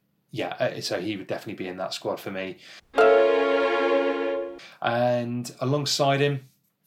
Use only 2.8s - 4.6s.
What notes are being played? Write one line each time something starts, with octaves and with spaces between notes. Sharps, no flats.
C#4 F4 A4 A#4 E5 F5